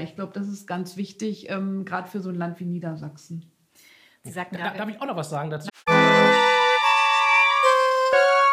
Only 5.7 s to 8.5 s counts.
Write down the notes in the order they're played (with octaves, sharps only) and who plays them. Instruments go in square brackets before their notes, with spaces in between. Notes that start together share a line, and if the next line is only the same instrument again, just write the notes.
[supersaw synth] E3 G#3 C4 [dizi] B4 [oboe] A5 [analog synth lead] D6
[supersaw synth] A#5 B5
[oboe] C#5 [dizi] A5
[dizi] C5
[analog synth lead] C#5 [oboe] F#5 [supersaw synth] F6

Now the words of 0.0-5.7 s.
Ich glaube, das ist ganz wichtig, ähm, gerade für so ein Land wie Niedersachsen. Sie sagt da, darf ich auch noch was sagen dazu?